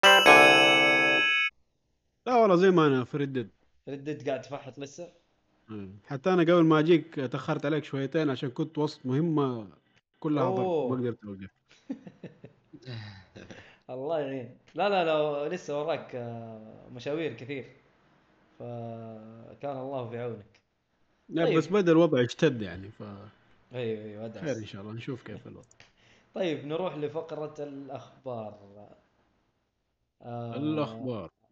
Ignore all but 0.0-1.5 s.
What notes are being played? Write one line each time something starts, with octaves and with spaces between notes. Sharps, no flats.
G3 G4 C5 E6 E7 F#7
C2 D3 G#5 G#6 C#7 D#7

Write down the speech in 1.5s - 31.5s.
لا والله زي ما أنا في ردد ردد قاعد تفحط لسه؟ حتى أنا قبل ما أجيك تأخرت عليك شويتين عشان كنت وسط مهمة كلها. ضغط ما قدرت أوقف الله يعين لا لا لا لسه وراك آه، مشاوير كثير فكان الله في عونك لا طيب. بس بدا الوضع اشتد يعني ف أيوه أيوه ادعس. خير إن شاء الله نشوف كيف الوضع طيب نروح لفقرة الأخبار آه الأخبار